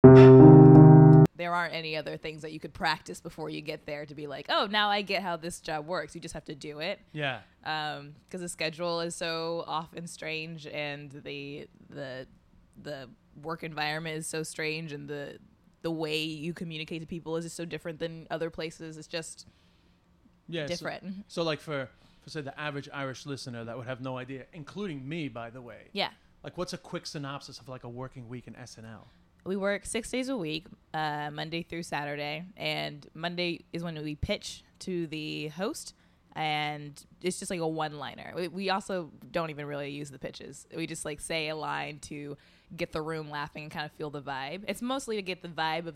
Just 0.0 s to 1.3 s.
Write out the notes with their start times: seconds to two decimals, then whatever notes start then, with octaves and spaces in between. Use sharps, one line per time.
0.04 C3
0.40 D#3
0.75 D#3